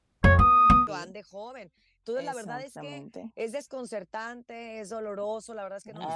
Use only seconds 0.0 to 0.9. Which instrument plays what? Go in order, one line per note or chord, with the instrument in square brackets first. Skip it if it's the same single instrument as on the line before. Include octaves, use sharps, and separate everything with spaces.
[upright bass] F2 [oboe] C#5
[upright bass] B3 [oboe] D#6
[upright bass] B3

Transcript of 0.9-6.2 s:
Joan de joven. Entonces, la verdad es que es desconcertante, es doloroso, la verdad es que no nos